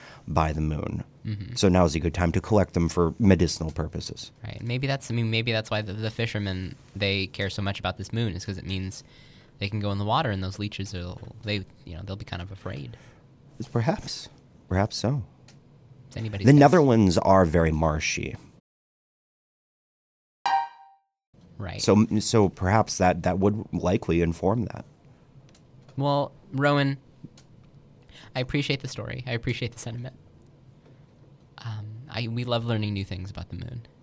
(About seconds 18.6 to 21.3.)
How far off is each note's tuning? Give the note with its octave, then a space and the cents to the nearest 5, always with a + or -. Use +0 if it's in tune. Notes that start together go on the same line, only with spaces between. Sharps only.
G5 +0 A#5 +0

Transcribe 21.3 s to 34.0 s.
Right. so so perhaps that that would likely inform that. well, Rowan, I appreciate the story. I appreciate the sentiment. Um, I we love learning new things about the moon,